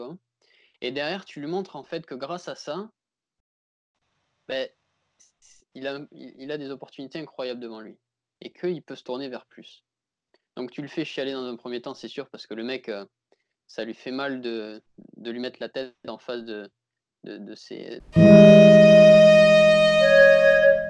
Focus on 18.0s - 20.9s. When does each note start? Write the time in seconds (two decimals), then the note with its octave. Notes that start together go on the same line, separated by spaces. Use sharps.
18.16 E3 G3 G#3 D#5
20.01 C#5